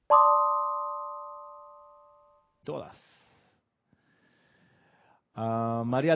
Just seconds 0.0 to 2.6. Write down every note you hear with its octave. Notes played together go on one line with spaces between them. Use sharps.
D5 A5 C6 D6 D#6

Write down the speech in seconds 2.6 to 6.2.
todas. María